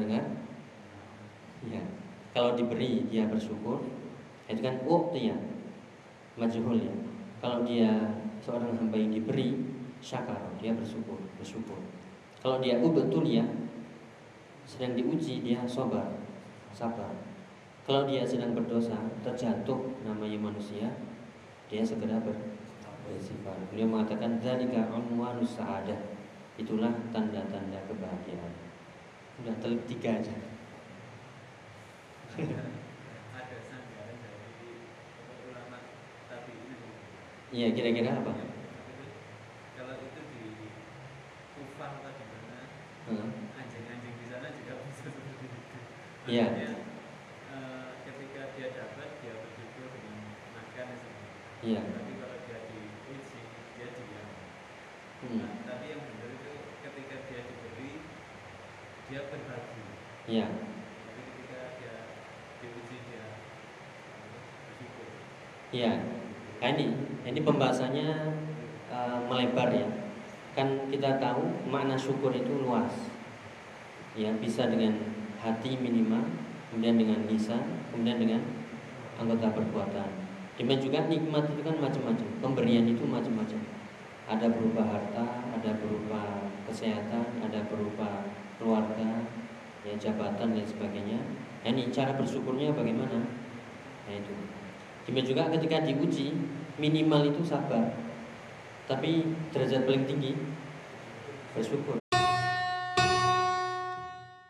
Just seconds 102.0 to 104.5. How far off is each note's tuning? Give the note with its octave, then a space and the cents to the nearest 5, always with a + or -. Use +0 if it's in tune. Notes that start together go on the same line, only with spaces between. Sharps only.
F#4 -35
F#4 -20